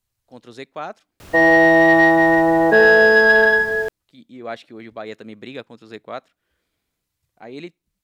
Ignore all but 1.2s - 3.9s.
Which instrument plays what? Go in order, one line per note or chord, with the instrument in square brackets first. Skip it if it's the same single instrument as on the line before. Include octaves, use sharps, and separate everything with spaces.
[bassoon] E3 [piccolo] A#6
[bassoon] A3 [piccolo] G#6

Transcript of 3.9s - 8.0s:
que, e eu acho que hoje o Bahia também briga contra o Z4. Aí ele